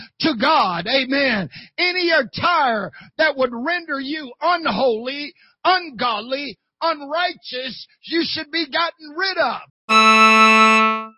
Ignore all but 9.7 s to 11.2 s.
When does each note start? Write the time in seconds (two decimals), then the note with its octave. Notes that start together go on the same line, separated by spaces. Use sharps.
9.90 A3 E6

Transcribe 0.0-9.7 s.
to God. Amen. Any attire that would render you unholy, ungodly, unrighteous you should be gotten rid of.